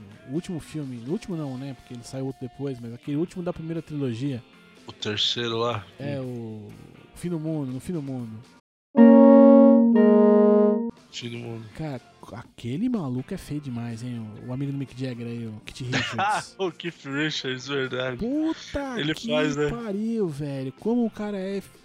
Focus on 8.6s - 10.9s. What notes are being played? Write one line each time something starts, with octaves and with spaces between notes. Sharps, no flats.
A#3 C#4 A#4
G#3 A#4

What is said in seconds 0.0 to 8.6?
no último filme. No último não, né? Porque ele saiu outro depois, mas aquele último da primeira trilogia. O terceiro lá, É o Fim do Mundo, no Fim do Mundo.